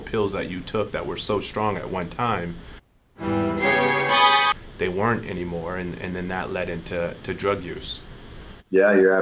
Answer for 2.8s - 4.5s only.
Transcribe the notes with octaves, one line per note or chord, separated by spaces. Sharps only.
G#1 E2 E3 G3
C#3 B3 G4 C#5 C7
G#5 B5 C#6 D#6 G6 A6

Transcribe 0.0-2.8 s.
pills that you took that were so strong at one time